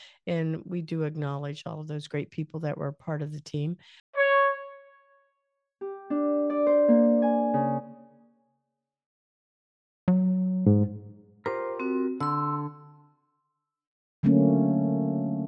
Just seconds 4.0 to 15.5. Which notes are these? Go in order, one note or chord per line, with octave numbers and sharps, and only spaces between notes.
C#5
G4
D4
D5
C5
A#3
G#5
C#3
F#3
G#2
F4 G4 A#4 C5
C4 F#4
D3 C6 E6
D3 F#3 A3 A#3 C#4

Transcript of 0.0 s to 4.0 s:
And we do acknowledge all of those great people that were part of the team.